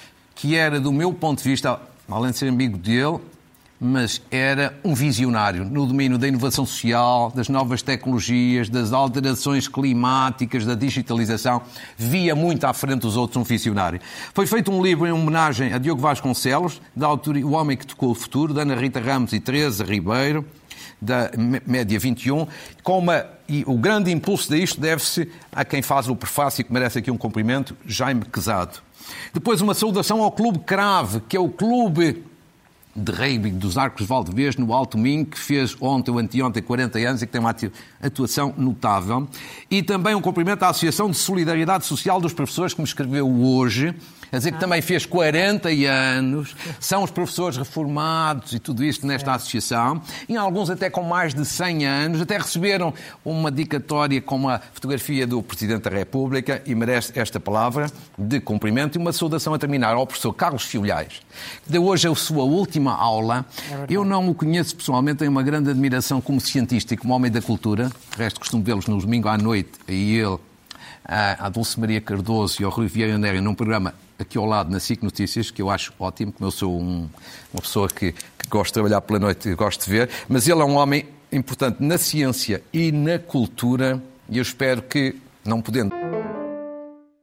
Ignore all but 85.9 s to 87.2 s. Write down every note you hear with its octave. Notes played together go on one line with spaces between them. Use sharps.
F4
E3
A3
G#3
D4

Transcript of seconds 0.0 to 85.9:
que era, do meu ponto de vista, além de ser amigo dele, mas era um visionário no domínio da inovação social, das novas tecnologias, das alterações climáticas, da digitalização. Via muito à frente dos outros um visionário. Foi feito um livro em homenagem a Diogo Vasconcelos, da autoria O Homem que Tocou o Futuro, da Ana Rita Ramos e Teresa Ribeiro, da Média 21, com uma, e o grande impulso disto deve-se a quem faz o prefácio e que merece aqui um cumprimento, Jaime Quezado. Depois uma saudação ao Clube Crave, que é o clube de rugby dos Arcos Valdevez no Alto Minho, que fez ontem ou anteontem 40 anos e que tem uma atuação notável. E também um cumprimento à Associação de Solidariedade Social dos Professores, que me escreveu hoje, a dizer que também fez 40 anos, são os professores reformados e tudo isto nesta associação, e alguns até com mais de 100 anos, até receberam uma dedicatória com uma fotografia do Presidente da República e merece esta palavra de cumprimento. E uma saudação a terminar ao professor Carlos Filhais, que deu hoje a sua última aula. É Eu não o conheço pessoalmente, tenho uma grande admiração como cientista e como homem da cultura, o resto costumo vê-los no domingo à noite, e ele à Dulce Maria Cardoso e ao Rui Vieira Nery num programa aqui ao lado na SIC Notícias, que eu acho ótimo, como eu sou um, uma pessoa que, que gosto de trabalhar pela noite e gosto de ver, mas ele é um homem importante na ciência e na cultura e eu espero que, não podendo